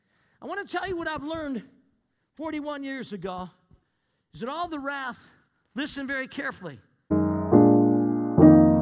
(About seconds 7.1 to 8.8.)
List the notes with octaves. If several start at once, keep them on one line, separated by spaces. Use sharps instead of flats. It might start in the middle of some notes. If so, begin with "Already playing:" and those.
Already playing: F#2 D#3 G#3 D#4
A#2 G#3 D4
F2 D#3 A#3 D#4